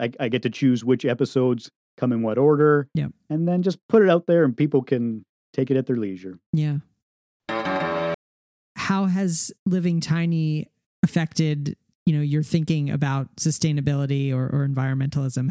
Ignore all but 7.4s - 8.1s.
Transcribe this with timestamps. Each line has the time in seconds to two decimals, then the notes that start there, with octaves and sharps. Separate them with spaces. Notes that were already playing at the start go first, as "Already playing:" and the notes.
7.49 A2
7.65 F#2
7.80 E2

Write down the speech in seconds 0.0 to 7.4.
I, I get to choose which episodes come in what order. Yep. And then just put it out there and people can take it at their leisure. Yeah.